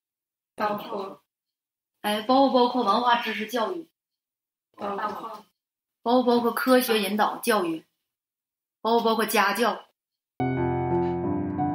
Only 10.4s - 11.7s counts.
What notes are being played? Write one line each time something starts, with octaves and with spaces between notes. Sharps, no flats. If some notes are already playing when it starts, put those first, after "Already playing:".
Already playing: F2 C3 F#5
F2
F3
G2
D3 F#5